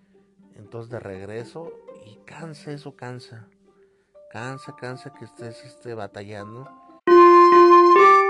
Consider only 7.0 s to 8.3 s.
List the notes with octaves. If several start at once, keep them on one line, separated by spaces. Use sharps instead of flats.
F4 C6
F4
G4 D6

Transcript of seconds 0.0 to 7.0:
Entonces de regreso y cansa eso, cansa. cansa, cansa que estés este, batallando.